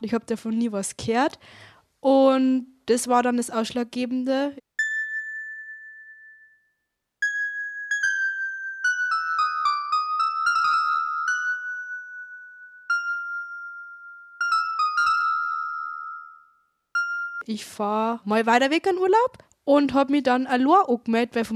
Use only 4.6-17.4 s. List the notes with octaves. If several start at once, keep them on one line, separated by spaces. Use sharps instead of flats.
A6
G#6
G#6
G6
F#6
E6
D#6
D6
D#6
E6
F6
E6
D#6
E6
F#6
F6
F6
E6
D#6
F6
E6
F6